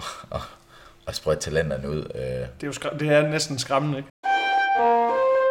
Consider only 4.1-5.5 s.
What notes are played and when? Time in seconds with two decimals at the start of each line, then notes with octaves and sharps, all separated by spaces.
4.26 G5
4.77 A#3
5.12 C5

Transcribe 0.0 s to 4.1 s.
at, at sprøjte talenterne ud. Øh. Det er jo skra- det er næsten skræmmende, ikke?